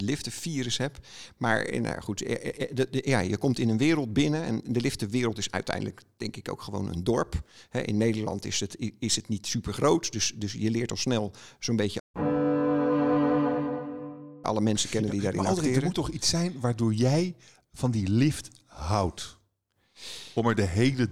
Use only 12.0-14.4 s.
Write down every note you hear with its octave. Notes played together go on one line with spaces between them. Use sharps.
D3 B3